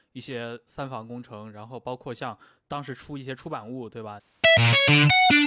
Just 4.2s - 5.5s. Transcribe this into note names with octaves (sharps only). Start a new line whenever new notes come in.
E5
A#2
C#5
D3
F#5
D4